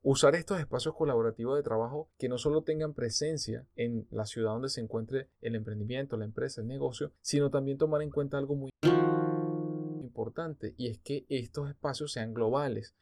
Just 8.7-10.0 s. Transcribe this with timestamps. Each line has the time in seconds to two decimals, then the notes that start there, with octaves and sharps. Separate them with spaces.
8.83 D#3 F3 F#4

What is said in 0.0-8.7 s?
Usar estos espacios colaborativos de trabajo que no solo tengan presencia en la ciudad donde se encuentre el emprendimiento, la empresa, el negocio, sino también tomar en cuenta algo muy